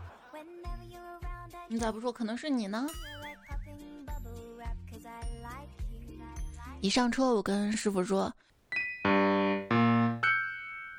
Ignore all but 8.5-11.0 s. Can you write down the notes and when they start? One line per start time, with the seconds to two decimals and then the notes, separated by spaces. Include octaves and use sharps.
8.72 B6 D#7
9.05 G2
9.71 A#2
10.23 E6 F#6 G6 C#7